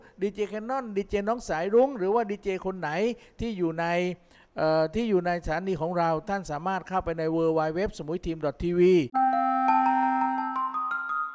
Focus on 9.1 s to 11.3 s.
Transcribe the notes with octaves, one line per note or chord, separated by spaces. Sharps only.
C4 G5
F5
A5
A#5
A#5
A#5
A5
C6
D#6
F6
D#6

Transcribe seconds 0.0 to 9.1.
ดีเจแคนนอนดีเจน้องสายรุ้ง หรือว่าดีเจคนไหนที่อยู่ใน ที่อยู่ในสถานีของเราท่านสามารถเข้าไปใน www สมุยทีม .tv